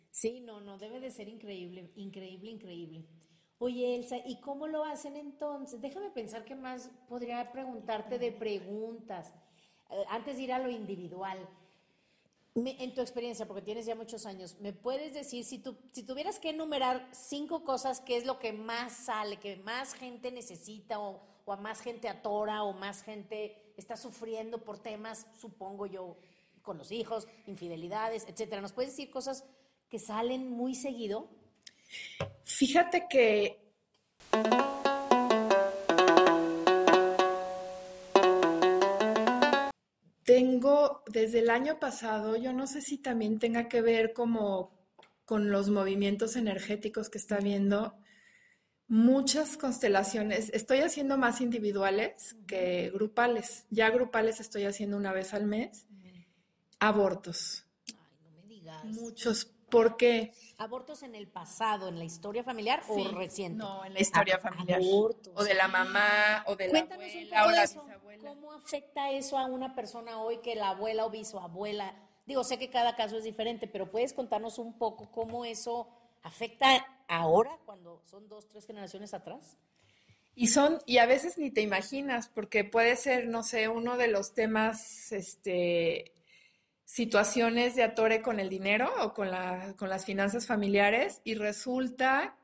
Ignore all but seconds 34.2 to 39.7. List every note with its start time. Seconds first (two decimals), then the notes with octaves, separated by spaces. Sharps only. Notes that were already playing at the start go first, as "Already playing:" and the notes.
34.33 A3
34.45 A3
34.52 B3
34.59 C#4
34.85 C#4
35.11 B3
35.30 A3
35.50 G3
35.89 E3
35.98 F#3
36.08 E3
36.17 F#3
36.27 E3
36.67 F#3
36.87 E3
36.93 F#3
37.19 F#3
38.15 G3
38.23 F#3
38.43 E3
38.62 F#3
38.81 G3
39.00 A3
39.16 A3
39.27 B3
39.42 D4
39.53 C#4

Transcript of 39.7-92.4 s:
tengo desde el año pasado, yo no sé si también tenga que ver como con los movimientos energéticos que está habiendo, muchas constelaciones. Estoy haciendo más individuales que grupales. Ya grupales estoy haciendo una vez al mes. Abortos, Ay, no me digas. muchos. ¿Por qué? ¿Abortos en el pasado, en la historia familiar Sí, o reciente? No, en la historia Ab- familiar. abortos. O de la mamá, o de la Cuéntanos un abuela, poco o de la eso. bisabuela. ¿Cómo afecta eso a una persona hoy que la abuela o bisabuela? Digo, sé que cada caso es diferente, pero puedes contarnos un poco cómo eso afecta ahora, cuando son dos, tres generaciones atrás. Y son, y a veces ni te imaginas, porque puede ser, no sé, uno de los temas, este, situaciones de atore con el dinero o con la, con las finanzas familiares, y resulta